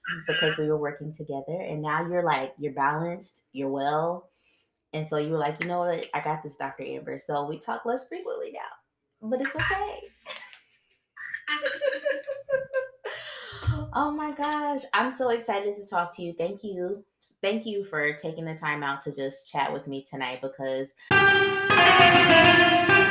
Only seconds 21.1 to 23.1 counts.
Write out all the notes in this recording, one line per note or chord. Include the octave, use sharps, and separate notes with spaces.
G4
G#4
F4
F#4
F4
F4
E4
F4
G4